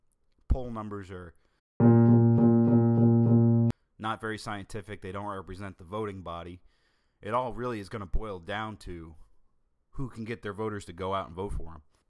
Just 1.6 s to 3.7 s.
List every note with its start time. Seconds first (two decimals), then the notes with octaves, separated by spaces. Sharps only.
1.80 A#2
2.08 A#2
2.38 A#2
2.67 A#2
2.98 A#2
3.26 A#2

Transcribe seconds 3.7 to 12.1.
not very scientific. They don't represent the voting body. It all really is going to boil down to who can get their voters to go out and vote for them.